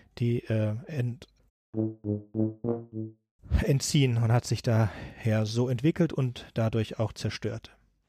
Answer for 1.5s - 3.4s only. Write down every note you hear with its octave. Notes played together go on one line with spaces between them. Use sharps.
A2
G#2
A2
A#2
A2